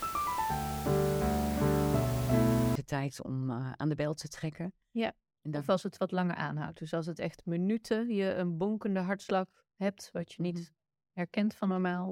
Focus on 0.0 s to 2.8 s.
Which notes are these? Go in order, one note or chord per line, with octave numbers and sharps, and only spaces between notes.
E6
D6
B5
A5
D2 G5
D3 G3 D4
D2
D3 G3 D4
B1 E5
B2 A3 E4 E5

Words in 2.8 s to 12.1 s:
het tijd om uh, aan de bel te trekken. Ja, en dan... of als het wat langer aanhoudt. Dus als het echt minuten je een bonkende hartslag hebt, wat je niet mhm. herkent van normaal,